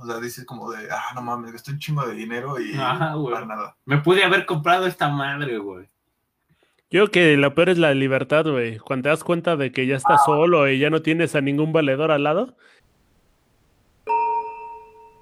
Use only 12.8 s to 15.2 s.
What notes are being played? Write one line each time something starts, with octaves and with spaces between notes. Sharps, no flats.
A4 A#5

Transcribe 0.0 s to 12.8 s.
O sea, dices como de, ah, no mames, gasté un chingo de dinero y Ajá, para nada. Me pude haber comprado esta madre, güey. Yo creo que lo peor es la libertad, güey. Cuando te das cuenta de que ya estás solo y ya no tienes a ningún valedor al lado,